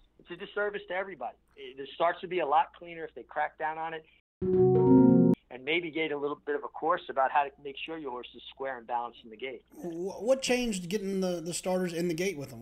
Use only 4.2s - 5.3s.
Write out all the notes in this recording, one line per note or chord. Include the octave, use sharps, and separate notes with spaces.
F#3 F#4
F#4
C3
G#3 A#4
C4
G#3
A#3
F3